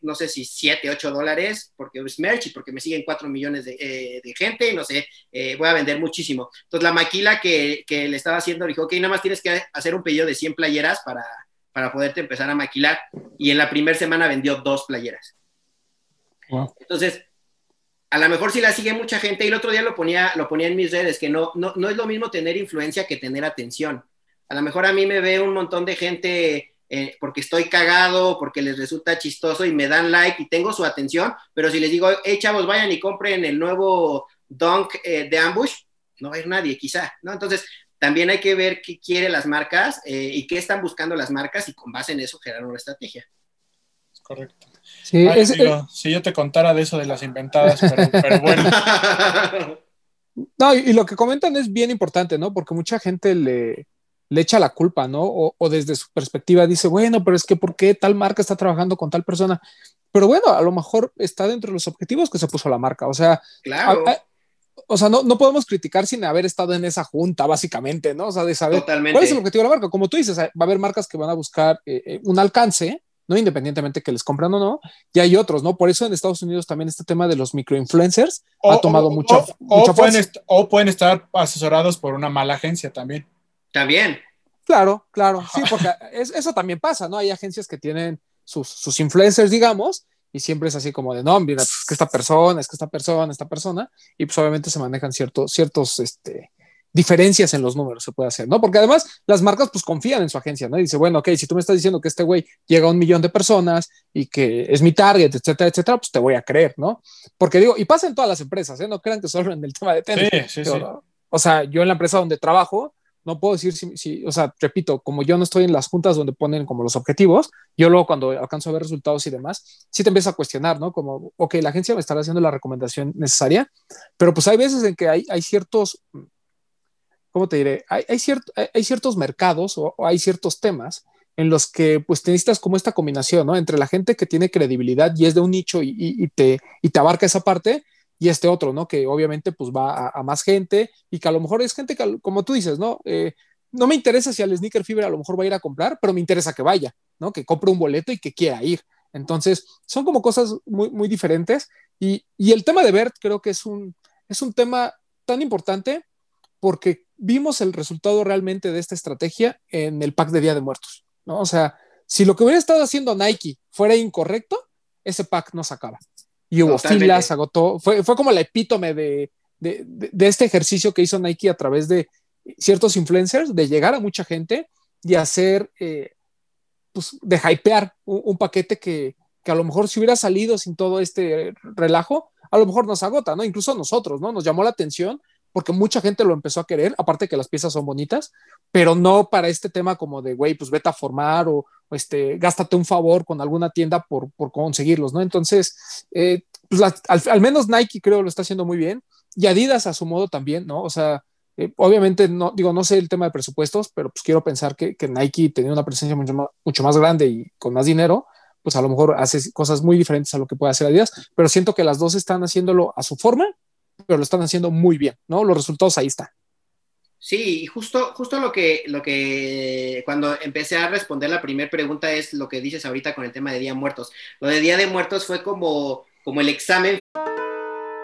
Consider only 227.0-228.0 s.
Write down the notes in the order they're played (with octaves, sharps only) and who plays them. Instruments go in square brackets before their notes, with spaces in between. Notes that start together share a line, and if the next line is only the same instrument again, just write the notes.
[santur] D#4
A4
B4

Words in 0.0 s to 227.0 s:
no sé si 7, 8 dólares, porque es merch y porque me siguen 4 millones de, eh, de gente, no sé, eh, voy a vender muchísimo. Entonces la maquila que, que, le estaba haciendo dijo, ok, nada más tienes que hacer un pedido de 100 playeras para, para poderte empezar a maquilar. Y en la primera semana vendió dos playeras. Entonces, a lo mejor si la sigue mucha gente, y el otro día lo ponía, lo ponía en mis redes, que no, no, no es lo mismo tener influencia que tener atención. A lo mejor a mí me ve un montón de gente eh, porque estoy cagado, porque les resulta chistoso y me dan like y tengo su atención, pero si les digo, hey chavos, vayan y compren el nuevo Dunk eh, de Ambush, no va a ir nadie, quizá, ¿no? Entonces, también hay que ver qué quieren las marcas eh, y qué están buscando las marcas y con base en eso generar una estrategia. Correcto. Sí, si yo te contara de eso de las inventadas, pero, bueno. No, y, lo que comentan es bien importante, ¿no? Porque mucha gente le, le echa la culpa, ¿no? O, desde su perspectiva dice, bueno, pero es que ¿por qué tal marca está trabajando con tal persona? Pero bueno, a lo mejor está dentro de los objetivos que se puso la marca. O sea, o sea, no, no podemos criticar sin haber estado en esa junta, básicamente, ¿no? O sea, de saber cuál es el objetivo de la marca. Como tú dices, va a haber marcas que van a buscar eh, eh, un alcance, ¿no? Independientemente que les compran o no, y hay otros, ¿no? Por eso en Estados Unidos también este tema de los microinfluencers ha tomado mucha, o, pueden o pueden estar asesorados por una mala agencia también. También. Claro, claro, sí, porque eso también pasa, ¿no? Hay agencias que tienen sus, sus influencers, digamos, y siempre es así como de, no, mira, es que esta persona, es que esta persona, esta persona, y pues obviamente se manejan ciertos, ciertos, este, diferencias en los números se puede hacer, ¿no? Porque además las marcas pues confían en su agencia, ¿no? Y dice, bueno, ok, si tú me estás diciendo que este güey llega a un millón de personas y que es mi target, etcétera, etcétera, pues te voy a creer, ¿no? Porque digo, y pasa en todas las empresas, ¿eh? No crean que solo en el tema de tenis. Sí, sí, sí. O sea, yo en la empresa donde trabajo, no puedo decir si, o sea, repito, como yo no estoy en las juntas donde ponen como los objetivos, yo luego cuando alcanzo a ver resultados y demás, sí te empieza a cuestionar, ¿no? Como, ok, la agencia me estará haciendo la recomendación necesaria, pero pues hay veces en que hay, hay ciertos, ¿cómo te diré? Hay, hay, hay ciertos mercados o, hay ciertos temas en los que pues te necesitas como esta combinación, ¿no? Entre la gente que tiene credibilidad y es de un nicho y, te, y te abarca esa parte y este otro, ¿no? Que obviamente pues va a, más gente y que a lo mejor es gente que, como tú dices, ¿no? Eh, no me interesa si al Sneaker Fever a lo mejor va a ir a comprar, pero me interesa que vaya, ¿no? Que compre un boleto y que quiera ir. Entonces, son como cosas muy, muy diferentes. Y, y el tema de Bert creo que es un, es un tema tan importante porque vimos el resultado realmente de esta estrategia en el pack de Día de Muertos, ¿no? O sea, si lo que hubiera estado haciendo Nike fuera incorrecto, ese pack no se acaba y hubo filas, agotó. Fue, fue como la epítome de, de, de, este ejercicio que hizo Nike a través de ciertos influencers, de llegar a mucha gente y hacer, eh, pues, de hypear un, paquete que, que, a lo mejor si hubiera salido sin todo este relajo, a lo mejor nos agota, ¿no? Incluso a nosotros, ¿no? Nos llamó la atención porque mucha gente lo empezó a querer, aparte que las piezas son bonitas, pero no para este tema como de, güey, pues vete a formar o, este, gástate un favor con alguna tienda por, conseguirlos, ¿no? Entonces, eh, pues al, menos Nike creo lo está haciendo muy bien y Adidas a su modo también, ¿no? O sea, eh, obviamente, no, digo, no sé el tema de presupuestos, pero pues quiero pensar que, que Nike tenía una presencia mucho más, mucho más grande y con más dinero, pues a lo mejor hace cosas muy diferentes a lo que puede hacer Adidas, pero siento que las dos están haciéndolo a su forma pero lo están haciendo muy bien, ¿no? Los resultados ahí están. Sí, justo, justo lo que, lo que cuando empecé a responder la primera pregunta es lo que dices ahorita con el tema de Día de Muertos. Lo de Día de Muertos fue como, como el examen